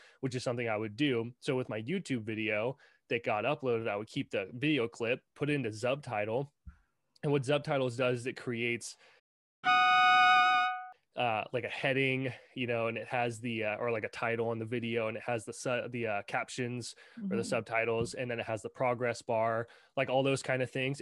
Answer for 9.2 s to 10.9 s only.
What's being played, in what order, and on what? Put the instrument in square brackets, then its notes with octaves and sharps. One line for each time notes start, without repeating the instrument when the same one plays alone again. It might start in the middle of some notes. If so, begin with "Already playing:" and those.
[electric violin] F#5 D#6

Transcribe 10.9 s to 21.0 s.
uh, like a heading, you know, and it has the uh, or like a title on the video, and it has the su- the uh, captions mm-hmm. or the mm-hmm. subtitles, and then it has the progress bar, like all those kind of things.